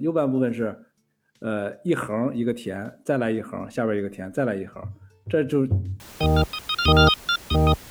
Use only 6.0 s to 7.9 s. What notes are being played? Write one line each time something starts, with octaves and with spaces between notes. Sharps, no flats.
D#2 D#3 D#6
F6
D#6
D#6
F6
D#2 D#3 D#6
F6
D#6
F6
D#2 D#3 D#6
D#6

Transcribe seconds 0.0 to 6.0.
右半部分是，呃，一横一个田，再来一横，下边一个田，再来一横，这就